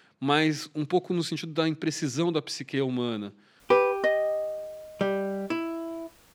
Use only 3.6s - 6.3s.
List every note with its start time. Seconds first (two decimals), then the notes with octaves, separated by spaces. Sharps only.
3.70 G4 B4
4.04 D#5
5.01 G3
5.50 E4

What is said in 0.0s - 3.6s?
mas um pouco no sentido da imprecisão da psique humana